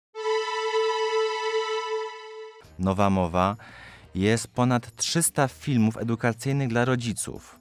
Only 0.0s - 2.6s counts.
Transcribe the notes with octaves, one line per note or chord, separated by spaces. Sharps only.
A4 B5